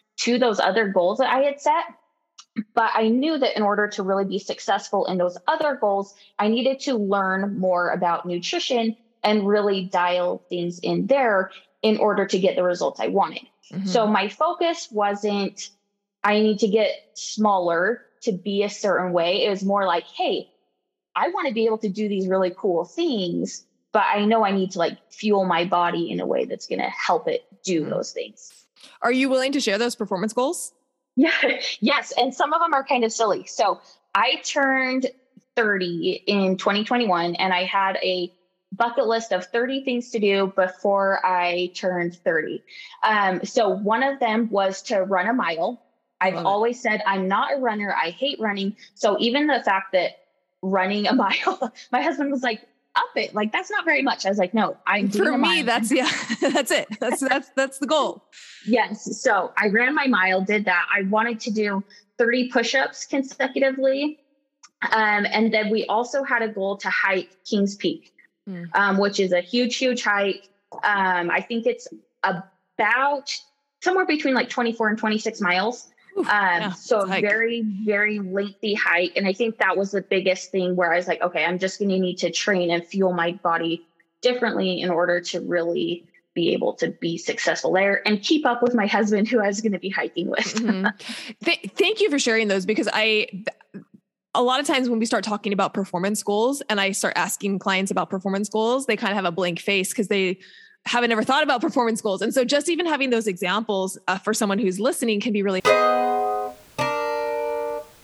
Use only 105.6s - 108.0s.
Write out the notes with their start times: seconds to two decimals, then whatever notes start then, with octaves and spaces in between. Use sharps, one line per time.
105.65 B3 G#4 C5 D#5
106.79 D4 A#4